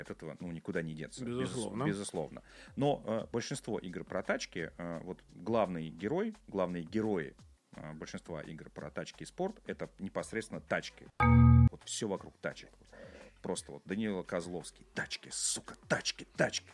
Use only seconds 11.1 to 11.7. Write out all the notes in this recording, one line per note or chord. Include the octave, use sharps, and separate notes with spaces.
E2 B2 A#3 D#6